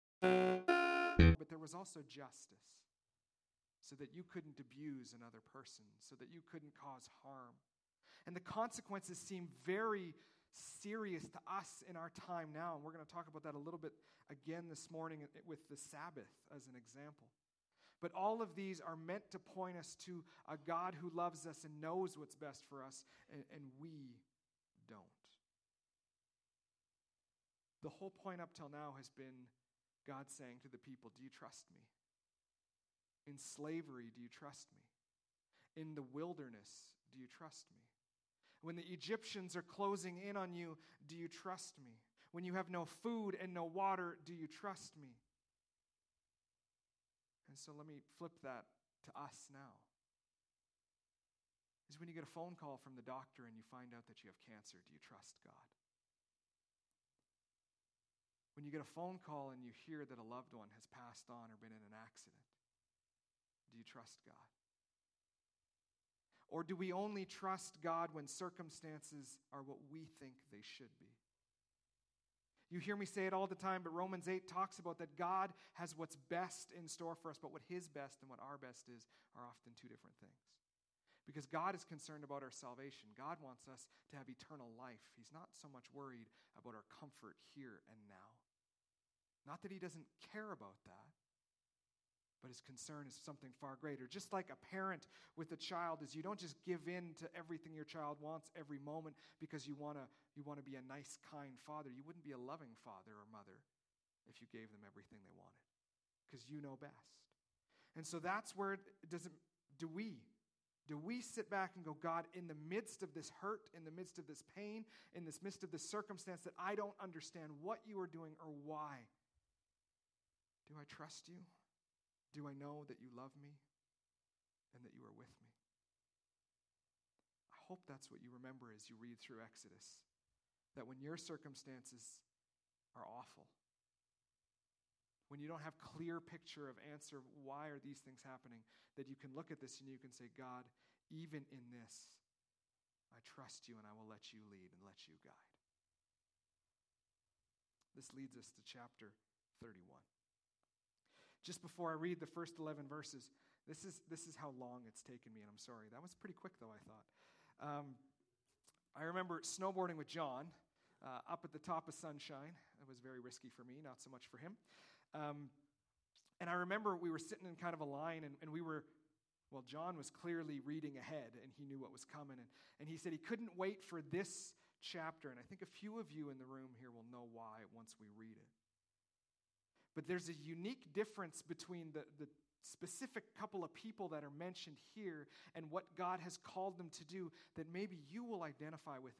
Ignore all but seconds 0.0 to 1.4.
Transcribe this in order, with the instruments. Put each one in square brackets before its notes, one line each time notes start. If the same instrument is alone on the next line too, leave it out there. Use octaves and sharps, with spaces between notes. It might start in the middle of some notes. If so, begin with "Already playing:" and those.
[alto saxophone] F#3
F4
[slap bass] E2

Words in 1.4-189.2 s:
but there was also justice so that you couldn't abuse another person, so that you couldn't cause harm. And the consequences seem very serious to us in our time now. And we're going to talk about that a little bit again this morning with the Sabbath as an example. But all of these are meant to point us to a God who loves us and knows what's best for us, and, and we don't. The whole point up till now has been God saying to the people, Do you trust me? In slavery, do you trust me? In the wilderness, do you trust me? When the Egyptians are closing in on you, do you trust me? When you have no food and no water, do you trust me? And so let me flip that to us now. Is when you get a phone call from the doctor and you find out that you have cancer, do you trust God? When you get a phone call and you hear that a loved one has passed on or been in an accident, do you trust God? Or do we only trust God when circumstances are what we think they should be? You hear me say it all the time, but Romans 8 talks about that God has what's best in store for us, but what His best and what our best is are often two different things. Because God is concerned about our salvation. God wants us to have eternal life. He's not so much worried about our comfort here and now. Not that he doesn't care about that, but his concern is something far greater. Just like a parent with a child is you don't just give in to everything your child wants every moment because you want to you want to be a nice kind father. You wouldn't be a loving father or mother if you gave them everything they wanted because you know best. And so that's where it doesn't do we do we sit back and go, God, in the midst of this hurt, in the midst of this pain, in this midst of this circumstance that I don't understand what you are doing or why, do I trust you? Do I know that you love me and that you are with me? I hope that's what you remember as you read through Exodus. That when your circumstances are awful, when you don't have clear picture of answer why are these things happening that you can look at this and you can say god even in this i trust you and i will let you lead and let you guide this leads us to chapter 31 just before I read the first 11 verses, this is, this is how long it's taken me, and I'm sorry. That was pretty quick, though, I thought. Um, I remember snowboarding with John uh, up at the top of Sunshine. It was very risky for me, not so much for him. Um, and I remember we were sitting in kind of a line, and, and we were well, John was clearly reading ahead and he knew what was coming. And, and he said he couldn't wait for this chapter. And I think a few of you in the room here will know why once we read it. But there's a unique difference between the, the specific couple of people that are mentioned here and what God has called them to do that maybe you will identify with